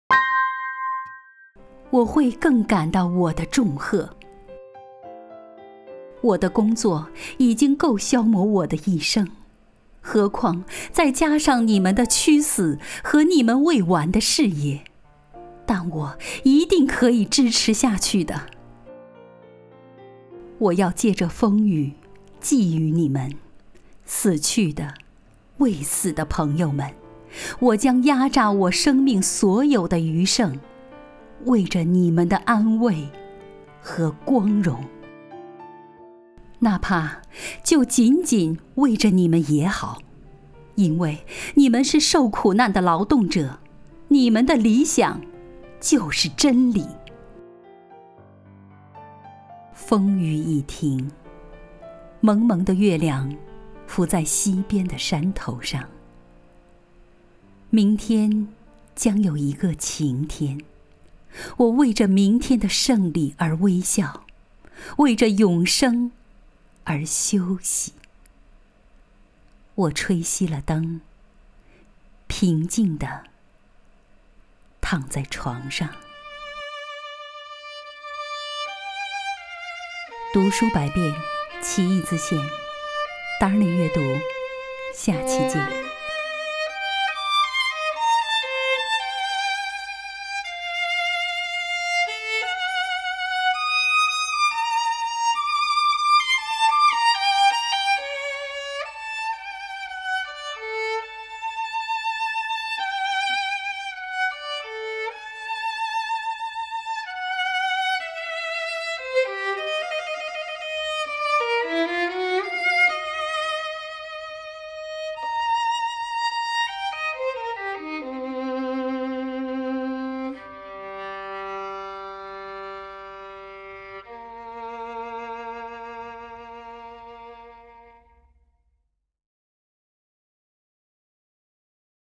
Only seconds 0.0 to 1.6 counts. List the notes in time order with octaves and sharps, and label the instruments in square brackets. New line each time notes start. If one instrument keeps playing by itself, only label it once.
[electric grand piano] C6 G6 A#6